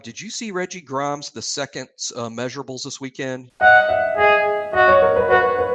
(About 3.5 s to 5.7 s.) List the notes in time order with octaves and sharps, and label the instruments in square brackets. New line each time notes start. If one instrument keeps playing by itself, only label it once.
[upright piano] D#5 [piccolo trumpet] F#5
[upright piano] E5
[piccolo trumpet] G#4 [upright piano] D#5
[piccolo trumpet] F#4 [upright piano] D#5
[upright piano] C#5
A#4
B4
[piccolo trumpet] F#4 [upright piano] B4
[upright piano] B4